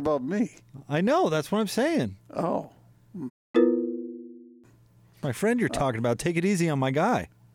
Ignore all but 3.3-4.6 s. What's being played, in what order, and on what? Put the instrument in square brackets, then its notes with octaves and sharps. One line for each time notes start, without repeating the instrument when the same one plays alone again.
[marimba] B3 E4 F4 A#4 B4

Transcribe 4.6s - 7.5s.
My friend you're talking about. Take it easy on my guy.